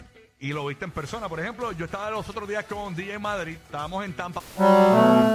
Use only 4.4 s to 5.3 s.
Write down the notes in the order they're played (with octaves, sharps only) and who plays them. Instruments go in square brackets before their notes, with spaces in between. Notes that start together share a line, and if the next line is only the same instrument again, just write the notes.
[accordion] F#3 G3
B2 A3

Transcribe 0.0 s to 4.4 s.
y lo viste en persona? Por ejemplo, yo estaba los otros días con DJ Madrid, estábamos en Tampa.